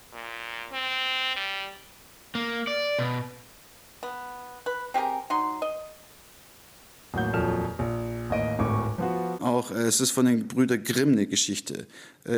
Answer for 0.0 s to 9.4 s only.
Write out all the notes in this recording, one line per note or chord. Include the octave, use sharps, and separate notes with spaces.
A#2
C4
G3
A#3
D5
B2
B3
B4
C4 G4 G#4 A#4
F#3 D#4 C6
D#5
A1 D#2 F#3 F#5 G6
D#1 F2 F#3 A4 F6 E7
A#1
A1 D#2 D#5 D7
D1 G#1 A2 C#6 D6
F3 B3 F4 F#4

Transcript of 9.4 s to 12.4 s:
auch, äh, es ist von den Brüdern Grimm eine Geschichte, äh,